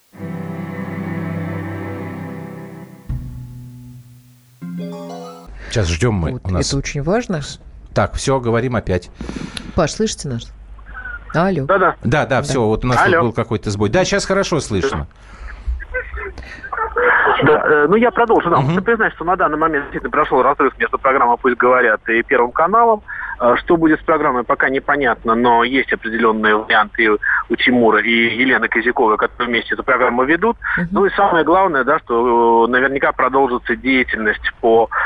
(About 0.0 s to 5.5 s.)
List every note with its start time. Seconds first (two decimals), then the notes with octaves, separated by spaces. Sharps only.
0.14 G2 C3 E3 F#3
3.09 B2
4.62 F3 C4
4.78 C4 G#4 D5
4.92 G#5 A#5 C#6 D6
5.09 B4 F5 F#5 A5 B5
5.24 D#6 E6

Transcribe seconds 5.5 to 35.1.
Сейчас ждем мы. Вот, нас... Это очень важно. Так, все, говорим опять. Паш, слышите нас? Алло. Да-да. Да-да, все, вот у нас был какой-то сбой. Да, сейчас хорошо слышно. Да, э, ну я продолжу. Да, Нужно признать, что на данный момент действительно прошел разрыв между программой «Пусть говорят» и Первым каналом. Э, Что будет с программой, пока непонятно, но есть определенные варианты у Тимура и Елены Козяковой, которые вместе эту программу ведут. Ну и самое главное, да, что э, наверняка продолжится деятельность по